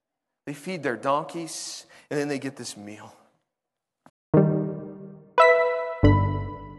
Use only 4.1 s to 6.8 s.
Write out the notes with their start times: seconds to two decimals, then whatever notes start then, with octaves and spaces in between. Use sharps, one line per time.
4.34 D#3 G3
5.38 B4 E5 B6
6.03 G1 D3 B5